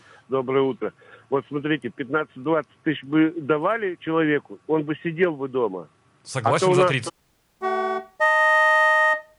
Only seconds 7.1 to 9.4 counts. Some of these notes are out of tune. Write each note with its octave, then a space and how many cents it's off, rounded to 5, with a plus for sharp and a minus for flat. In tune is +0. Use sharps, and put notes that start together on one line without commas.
A3 +0 F#4 +40 F#5 +0
D#5 +0 A5 +25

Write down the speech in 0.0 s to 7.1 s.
Доброе утро. Вот смотрите, 15-20 тысяч бы давали человеку, он бы сидел бы дома. Согласен А за нас, 30.